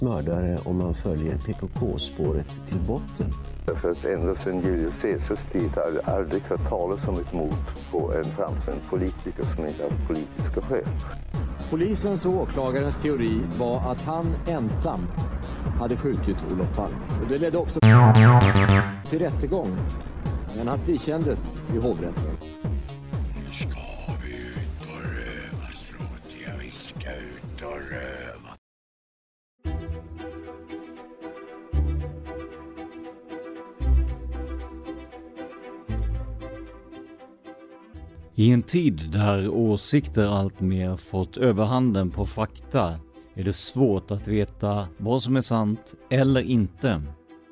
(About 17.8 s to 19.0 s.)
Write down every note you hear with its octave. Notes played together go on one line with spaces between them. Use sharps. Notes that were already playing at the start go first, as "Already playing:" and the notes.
A2
B2
A2
A2
B2
G2
G2
G2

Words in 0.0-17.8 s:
mördare om man följer PKK-spåret till botten. För att ända sedan Julius Caesars tid har det aldrig hört talas om ett mord på en framstående politiker som inte haft politiska skäl. Polisens och åklagarens teori var att han ensam hade skjutit Olof Palme. Och det ledde också